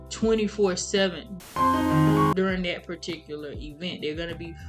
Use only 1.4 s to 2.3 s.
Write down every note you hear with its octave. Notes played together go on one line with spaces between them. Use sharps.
F2 C6
D#4
D#3
G#3
C#6